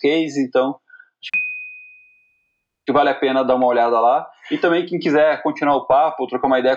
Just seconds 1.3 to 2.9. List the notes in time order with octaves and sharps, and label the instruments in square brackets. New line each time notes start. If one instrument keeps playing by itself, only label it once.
[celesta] D#7